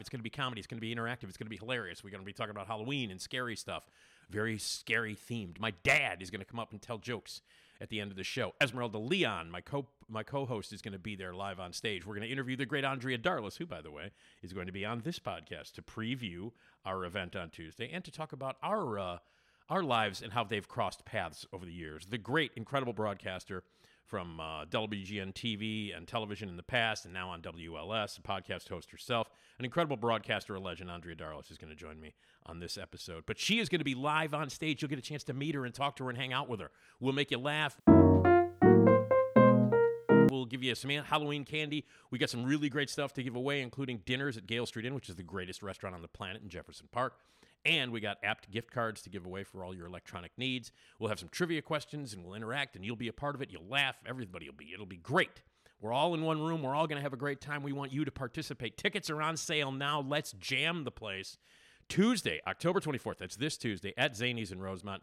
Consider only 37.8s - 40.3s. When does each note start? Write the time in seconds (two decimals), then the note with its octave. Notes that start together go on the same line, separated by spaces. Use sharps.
37.87 F#2 D#3 F#3 A#3 E4
38.25 F4
38.62 A2 F#3 A#3 F#4
38.87 C5
39.11 C5
39.36 B2 G#3 C5
39.72 A#4
40.09 C3 E3 G#3 A#4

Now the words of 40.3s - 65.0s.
We'll give you some Halloween candy. We got some really great stuff to give away, including dinners at Gale Street Inn, which is the greatest restaurant on the planet in Jefferson Park. And we got Abt gift cards to give away for all your electronic needs. We'll have some trivia questions and we'll interact and you'll be a part of it. You'll laugh. Everybody will be. It'll be great. We're all in one room. We're all going to have a great time. We want you to participate. Tickets are on sale now. Let's jam the place. Tuesday, October 24th. That's this Tuesday at Zanies in Rosemont.